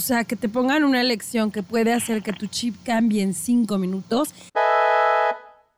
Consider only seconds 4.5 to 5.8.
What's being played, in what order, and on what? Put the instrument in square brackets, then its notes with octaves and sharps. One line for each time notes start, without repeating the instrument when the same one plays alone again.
[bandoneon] A4 B4 D#5 E5 G#5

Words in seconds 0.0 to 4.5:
sea, que te pongan una lección que puede hacer que tu chip cambie en cinco minutos,